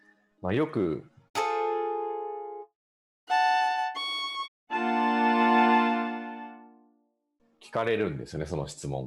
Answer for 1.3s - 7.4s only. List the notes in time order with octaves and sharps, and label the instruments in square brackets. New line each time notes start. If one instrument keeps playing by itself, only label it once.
[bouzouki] F4 G#4 A4 C5
[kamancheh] F#5 A5
C#6
[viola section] A#3 D4 F4 F#5 A5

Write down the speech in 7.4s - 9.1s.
聞かれるんですよね、その質問。